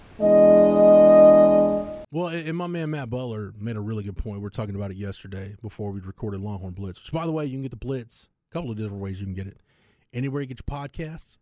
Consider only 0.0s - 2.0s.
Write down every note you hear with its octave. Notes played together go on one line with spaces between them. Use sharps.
E2 G#3 D4 D#5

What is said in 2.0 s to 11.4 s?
Well, and my man Matt Butler made a really good point. We were talking about it yesterday before we recorded Longhorn Blitz. Which, by the way, you can get the Blitz a couple of different ways. You can get it anywhere you get your podcasts.